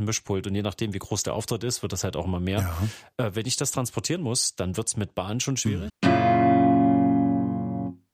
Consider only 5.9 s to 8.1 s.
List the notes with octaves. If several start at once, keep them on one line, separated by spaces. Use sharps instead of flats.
F#2 A#2 C#3 C#4 E4 F4